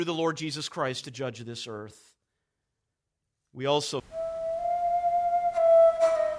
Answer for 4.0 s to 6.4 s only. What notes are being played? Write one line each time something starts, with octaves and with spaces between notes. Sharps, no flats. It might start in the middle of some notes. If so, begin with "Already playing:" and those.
E5
F5
F5
E5
E5
D#5